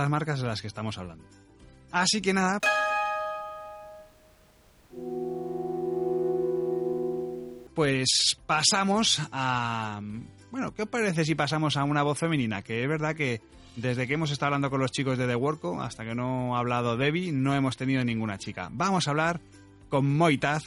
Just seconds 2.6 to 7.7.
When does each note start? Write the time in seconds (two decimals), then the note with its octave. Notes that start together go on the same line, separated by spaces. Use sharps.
2.63 D#5 G#5
4.93 E3 B3 F4 F#4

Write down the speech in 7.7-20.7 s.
pues pasamos a... Bueno, ¿qué os parece si pasamos a una voz femenina? Que es verdad que desde que hemos estado hablando con los chicos de The Worko, hasta que no ha hablado Debbie, no hemos tenido ninguna chica. Vamos a hablar con Moitaz